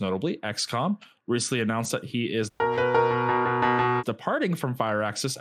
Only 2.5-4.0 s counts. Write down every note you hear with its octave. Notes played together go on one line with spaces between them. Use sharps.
B2 A#4
B2 B4
B2 A#4
B2
B2
B2
B2
B2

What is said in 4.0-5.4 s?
departing from Firaxis